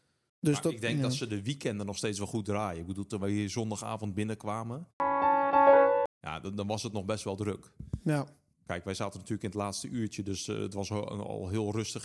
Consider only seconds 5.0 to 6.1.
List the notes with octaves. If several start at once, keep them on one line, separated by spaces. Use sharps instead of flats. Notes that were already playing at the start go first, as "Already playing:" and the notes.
Already playing: C#4 A5 B5 C#6
A5
C#4 A5
C#5
B4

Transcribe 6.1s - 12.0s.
Ja, dan, dan was het nog best wel druk. Ja. Kijk, wij zaten natuurlijk in het laatste uurtje, dus eh, het was al, heel rustig